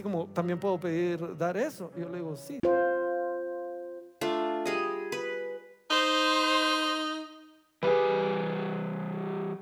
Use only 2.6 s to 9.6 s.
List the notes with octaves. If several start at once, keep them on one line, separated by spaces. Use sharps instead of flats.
F4 C5
A3 D4 F4
G3 G#4 D#5
B4
D#4 C5
E3 G3 G4 G#4 B4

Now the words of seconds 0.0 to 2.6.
como, también puedo pedir dar eso. Y yo le digo, sí,